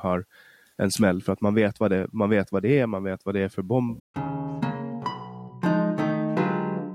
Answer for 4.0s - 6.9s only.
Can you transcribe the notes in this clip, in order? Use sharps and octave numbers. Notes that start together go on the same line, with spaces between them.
D#2 C#3
C#3 A#3
B1 B5
F3 G#3 D#4
D#3 A3 D#4
D3 F#3 G#3 F4 G4 B4